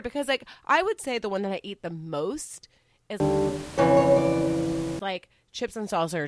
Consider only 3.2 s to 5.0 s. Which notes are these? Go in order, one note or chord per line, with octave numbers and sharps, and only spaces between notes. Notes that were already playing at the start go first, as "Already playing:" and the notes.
Already playing: D#2 D3 G3
F2 C#3 E3 C#5
C#5
D5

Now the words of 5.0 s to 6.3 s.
like chips and salsa or